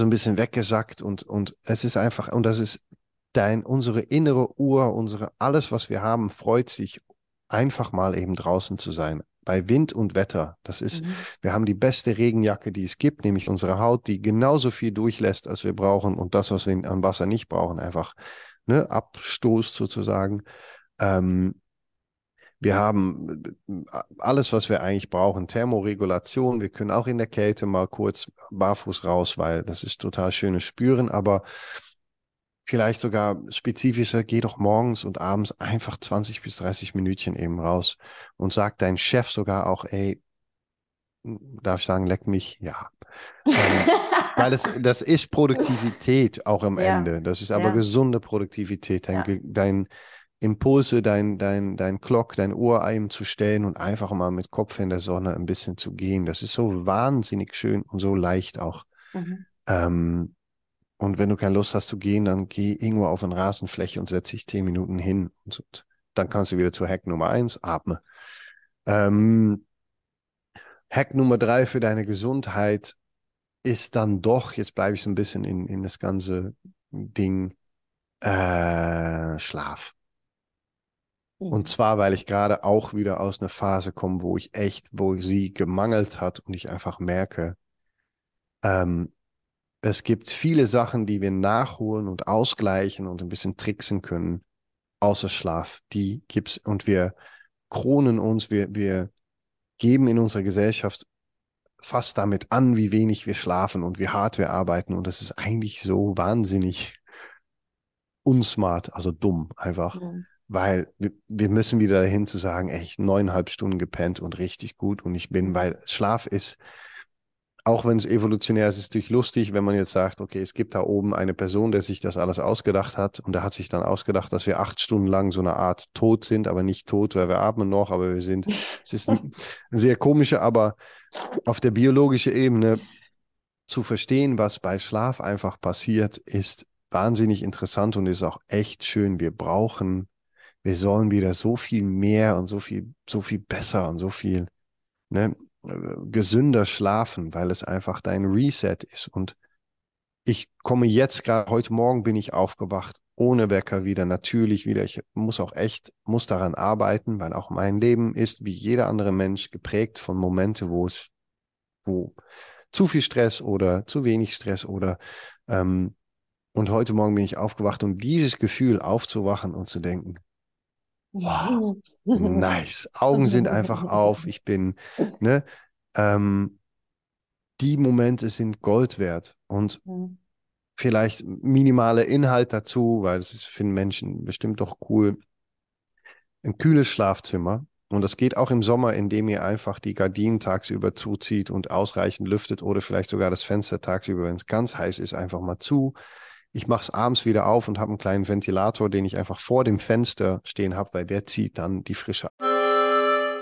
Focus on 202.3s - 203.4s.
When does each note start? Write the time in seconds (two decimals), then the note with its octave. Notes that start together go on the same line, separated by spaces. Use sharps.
202.42 C4 G#4 D5 E6